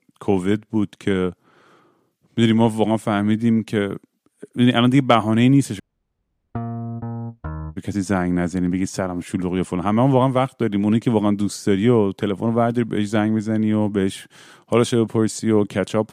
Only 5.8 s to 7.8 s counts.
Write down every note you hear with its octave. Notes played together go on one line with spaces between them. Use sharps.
A#2
A#2
D#2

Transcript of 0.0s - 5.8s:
کووید بود که می‌دونی ما واقعا فهمیدیم که الان دیگه بهانه نیستش